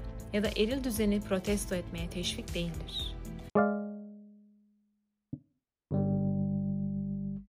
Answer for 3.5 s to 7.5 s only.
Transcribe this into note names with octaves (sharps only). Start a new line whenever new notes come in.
G#3 D5 F5
G1 G3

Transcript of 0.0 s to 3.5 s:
ya da eril düzeni protesto etmeye teşvik değildir.